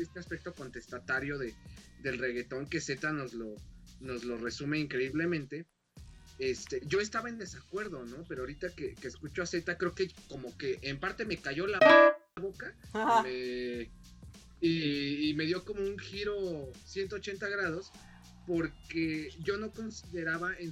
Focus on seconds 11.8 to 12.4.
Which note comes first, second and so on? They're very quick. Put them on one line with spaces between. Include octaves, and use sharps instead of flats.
D#5 D4 E4